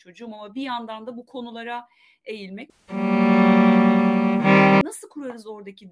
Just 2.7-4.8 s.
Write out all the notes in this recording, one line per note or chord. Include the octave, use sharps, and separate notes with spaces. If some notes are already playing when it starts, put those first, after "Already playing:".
F#3 G3 A#3
D#3 G3 C4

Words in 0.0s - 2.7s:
çocuğum ama bir yandan da bu konulara eğilmek.